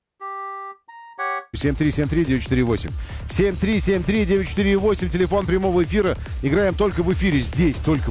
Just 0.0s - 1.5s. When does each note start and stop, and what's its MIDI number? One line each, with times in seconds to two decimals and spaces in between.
0.20 0.71 67
0.88 1.13 82
1.18 1.38 67
1.18 1.38 73
1.18 1.38 78